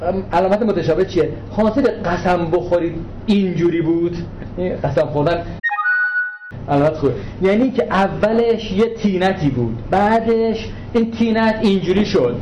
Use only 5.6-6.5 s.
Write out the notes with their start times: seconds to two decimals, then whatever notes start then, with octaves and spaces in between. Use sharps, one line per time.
5.64 A#6
5.70 G#5
5.77 D#6
5.84 F#6